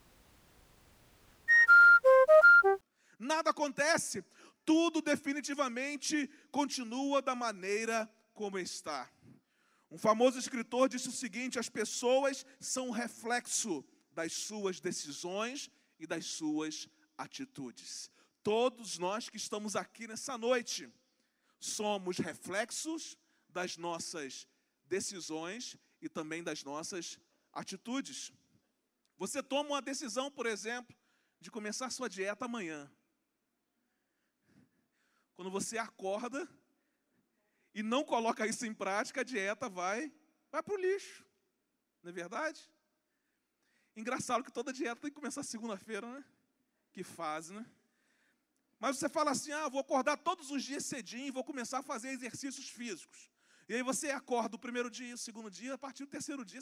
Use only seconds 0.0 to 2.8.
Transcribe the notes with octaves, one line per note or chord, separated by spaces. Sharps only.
A#6
F6
C5
D#5
F6
G4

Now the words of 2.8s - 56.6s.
Nada acontece tudo definitivamente continua da maneira como está. Um famoso escritor disse o seguinte: as pessoas são reflexo das suas decisões e das suas atitudes. Todos nós que estamos aqui nessa noite somos reflexos das nossas decisões e também das nossas atitudes. Você toma uma decisão, por exemplo, de começar sua dieta amanhã. Quando você acorda e não coloca isso em prática, a dieta vai, vai para o lixo. Não é verdade? Engraçado que toda dieta tem que começar segunda-feira, né? Que fase, né? Mas você fala assim: ah, vou acordar todos os dias cedinho e vou começar a fazer exercícios físicos. E aí você acorda o primeiro dia, o segundo dia, a partir do terceiro dia